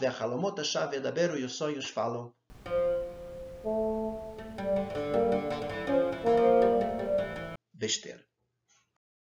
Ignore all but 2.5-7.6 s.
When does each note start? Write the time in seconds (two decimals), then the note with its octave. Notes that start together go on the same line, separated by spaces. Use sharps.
2.66 F3
3.65 A3
4.38 A3
4.58 G3
4.76 D3
4.90 E3
4.95 D3
5.13 G3 A#3
5.32 D3
5.50 D3
5.62 D3
5.69 E3
5.87 F3 C#4
6.12 E3
6.25 E3 A#3
6.37 F3
6.62 G3
6.81 A3
6.99 G3
7.18 E3
7.36 E3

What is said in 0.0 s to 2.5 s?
E os sonhos falam